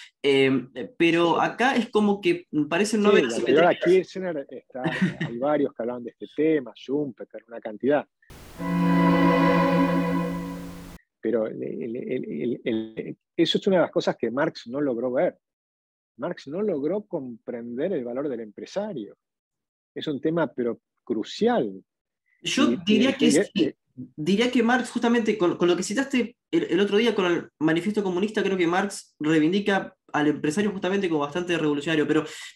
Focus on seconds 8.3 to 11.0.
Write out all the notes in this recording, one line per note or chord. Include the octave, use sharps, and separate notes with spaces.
F3 C#4 E4 B4 C5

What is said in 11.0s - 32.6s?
pero eso es una de las cosas que Marx no logró ver. Marx no logró comprender el valor del empresario. Es un tema, pero crucial. Yo diría que es, diría que Marx, justamente con, lo que citaste el, otro día con el manifiesto comunista, creo que Marx reivindica al empresario justamente como bastante revolucionario, pero